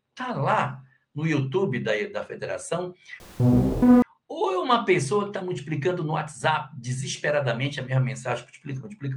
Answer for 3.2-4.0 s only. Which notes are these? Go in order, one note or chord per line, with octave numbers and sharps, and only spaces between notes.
B2
C2
E1
B3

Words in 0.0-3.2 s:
Está lá no YouTube da, da federação,